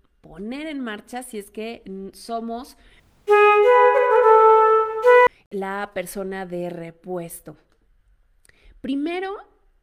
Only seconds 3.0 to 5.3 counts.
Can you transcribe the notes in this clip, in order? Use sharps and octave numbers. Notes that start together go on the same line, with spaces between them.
G#4
B4
C#5
B4
A4
B4
A4
B4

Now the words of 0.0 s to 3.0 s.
poner en marcha si es que somos